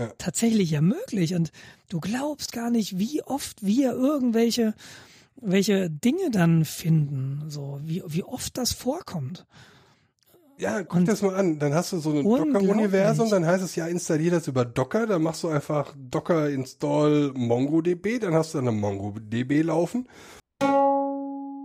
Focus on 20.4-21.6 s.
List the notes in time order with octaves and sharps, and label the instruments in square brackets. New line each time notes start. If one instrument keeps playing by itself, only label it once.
[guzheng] C#4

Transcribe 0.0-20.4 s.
tatsächlich ja möglich. Und du glaubst gar nicht, wie oft wir irgendwelche welche Dinge dann finden, so wie wie oft das vorkommt. Ja, guck Und- das mal an. Dann hast du so ein. Docker-Universum, dann heißt es ja, installier das über Docker, dann machst du einfach Docker install MongoDB, dann hast du eine MongoDB laufen,